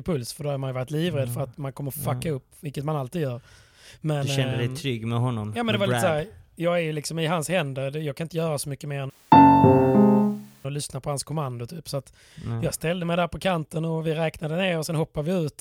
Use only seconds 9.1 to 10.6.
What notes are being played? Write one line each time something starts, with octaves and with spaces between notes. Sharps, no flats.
F#1 A5
C3
G#3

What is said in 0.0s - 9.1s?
i puls för då har man ju varit livrädd för att man kommer fucka Ja. upp, vilket man alltid gör. Men, Du kände dig ehm, trygg med honom? Ja men det var med lite så Brad. här, jag är ju liksom i hans händer, jag kan inte göra så mycket mer än